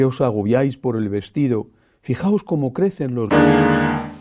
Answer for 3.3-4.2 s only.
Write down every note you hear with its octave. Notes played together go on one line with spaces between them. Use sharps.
E2 D3 D#3 G#3 A#3 D4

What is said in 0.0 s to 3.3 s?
os agobiáis por el vestido? Fijaos cómo crecen los